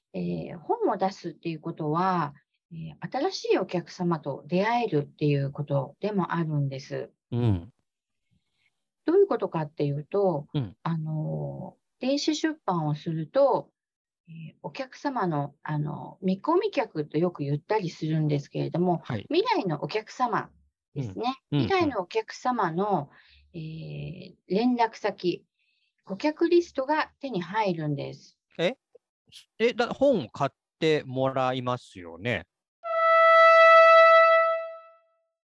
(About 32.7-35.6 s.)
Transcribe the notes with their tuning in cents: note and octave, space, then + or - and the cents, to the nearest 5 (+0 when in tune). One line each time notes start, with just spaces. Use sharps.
E5 -5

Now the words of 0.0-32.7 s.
えー本を出すっていうことは、えー新しいお客様と出会えるっていうことでもあるんです。うん。どういうことかっていうと、うんあのー、電子出版をすると、えーお客様の、あの、見込み客とよく言ったりするんですけれども、はい。未来のお客様ですね。うん未来のお客様の、えー連絡先、顧客リストが手に入るんです。え、だ、本を買ってもらいますよね。